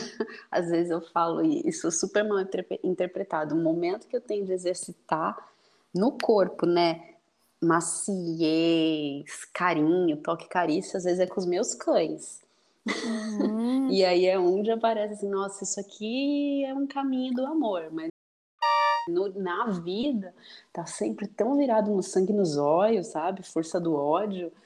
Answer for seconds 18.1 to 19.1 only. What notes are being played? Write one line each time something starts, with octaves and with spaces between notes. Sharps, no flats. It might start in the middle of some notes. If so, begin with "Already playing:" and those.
D5 A#5 D6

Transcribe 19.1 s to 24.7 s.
no, na vida tá sempre tão virado no sangue nos olhos, sabe? Força do ódio.